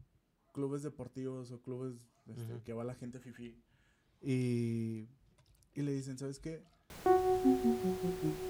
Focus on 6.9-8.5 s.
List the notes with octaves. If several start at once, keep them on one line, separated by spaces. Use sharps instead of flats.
F4 F#4
C4
A#3
F#3
F3
D#3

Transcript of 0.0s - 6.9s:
clubes deportivos o clubes este, Ujú. que va la gente fifi y, y le dicen, ¿sabes qué?